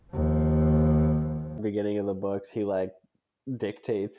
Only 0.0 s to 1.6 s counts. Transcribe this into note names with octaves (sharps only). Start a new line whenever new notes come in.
D#2 F3